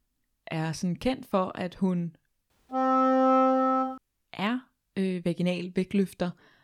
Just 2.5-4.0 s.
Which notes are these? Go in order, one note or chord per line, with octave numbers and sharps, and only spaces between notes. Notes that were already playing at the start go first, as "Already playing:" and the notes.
C4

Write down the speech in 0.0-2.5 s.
er sådan kendt for, at hun